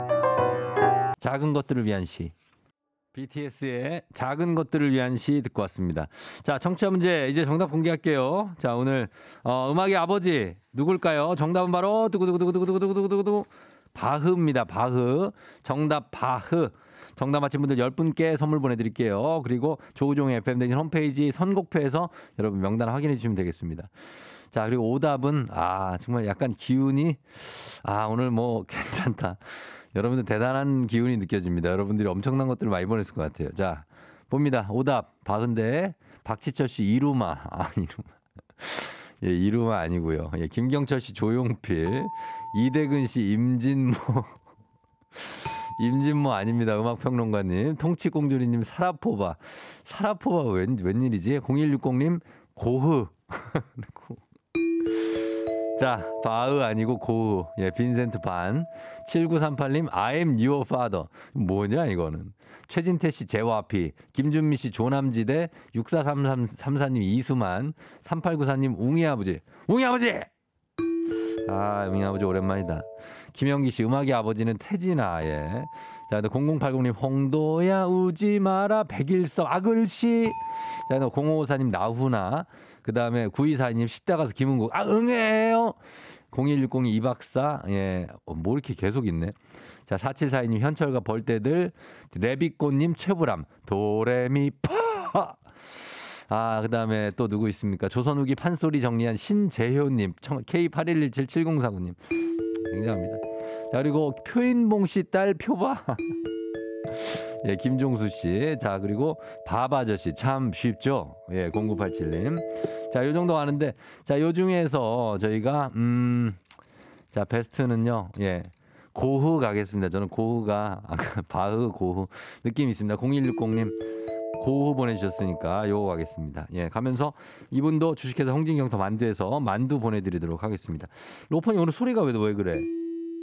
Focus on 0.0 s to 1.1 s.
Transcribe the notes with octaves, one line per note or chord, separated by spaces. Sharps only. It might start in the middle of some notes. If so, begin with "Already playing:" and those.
Already playing: B2
D5
C5
B2 B4
G#4
B2 G4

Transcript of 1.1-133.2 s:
작은 것들을 위한 시. BTS의 작은 것들을 위한 시 듣고 왔습니다. 자, 청취자 문제 이제 정답 공개할게요. 자, 오늘 어, 음악의 아버지 누굴까요? 정답은 바로 두구두구두구두구두구두구두구 바흐입니다. 바흐. 정답 바흐. 정답 맞힌 분들 10분께 선물 보내드릴게요. 그리고 조우종의 FM대진 홈페이지 선곡표에서 여러분 명단 확인해 주시면 되겠습니다. 자, 그리고 오답은, 아, 정말 약간 기운이, 아, 오늘 뭐 괜찮다. 여러분들 대단한 기운이 느껴집니다. 여러분들이 엄청난 것들을 많이 보냈을 것 같아요. 자, 봅니다. 오답, 박은대, 박지철 씨, 이루마. 아, 이루마. 예, 이루마 아니고요. 예, 김경철 씨, 조용필, 이대근 씨, 임진모. 임진모 아닙니다. 음악평론가님. 통치공주리님, 사라포바. 사라포바 웬, 웬일이지? 0160님, 고흐. 자, 바흐 아니고 고흐. 예, 빈센트 반. 7938님, I am your father. 뭐냐, 이거는. 최진태 씨, 제와피. 김준미 씨, 조남지대. 643334님, 이수만. 3894님, 웅이 아버지. 웅이 아버지! 아, 웅이 아버지 오랜만이다. 김영기 씨, 음악의 아버지는 태진아, 예. 자, 0080님, 홍도야, 우지 마라, 백일섭, 아글씨. 자, 0554님, 나훈아. 그 다음에 9242님, 십대 가서 김은국, 아, 응해요! 0160님, 이박사, 예, 어, 뭐 이렇게 계속 있네. 자, 4742님, 현철과 벌떼들, 레비꽃님, 최불암, 도레미파! 아, 그 다음에 또 누구 있습니까? 조선후기 판소리 정리한 신재효님, K81177049님. 굉장합니다. 자, 그리고 표인봉 씨딸 표바. 예, 김종수 씨. 자, 그리고 밥 아저씨. 참 쉽죠? 예, 0987님. 자, 요 정도 가는데, 자, 요 중에서 저희가, 음, 자, 베스트는요, 예. 고흐 가겠습니다. 저는 고흐가, 아까 바흐, 고흐. 느낌 있습니다. 0160님. 고흐 보내주셨으니까 요거 가겠습니다. 예, 가면서 이분도 주식회사 홍진경 더 만두에서 만두 보내드리도록 하겠습니다. 로퍼니 오늘 소리가 왜, 왜 그래?